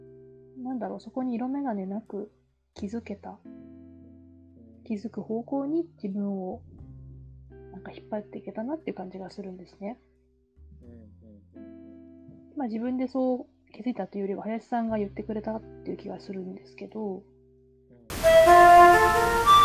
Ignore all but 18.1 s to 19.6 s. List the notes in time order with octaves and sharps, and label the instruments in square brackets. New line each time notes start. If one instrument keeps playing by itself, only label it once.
[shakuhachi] E5
F4
A4
A#4
D6